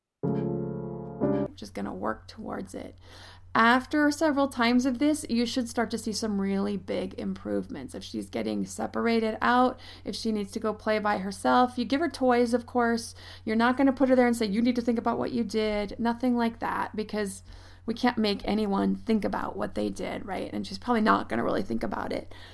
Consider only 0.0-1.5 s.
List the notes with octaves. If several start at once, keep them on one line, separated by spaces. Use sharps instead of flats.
C#2 C#3 F3 A3
C#2 C#3 G3 D4